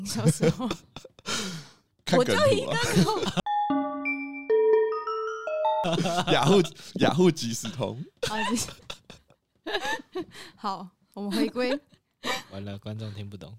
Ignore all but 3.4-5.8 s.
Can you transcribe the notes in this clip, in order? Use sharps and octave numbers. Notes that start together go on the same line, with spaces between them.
G#5
C#4
D7
A4
A4
D#6
E6
F6
D#5
A5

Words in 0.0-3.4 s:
小时候我就一梗图。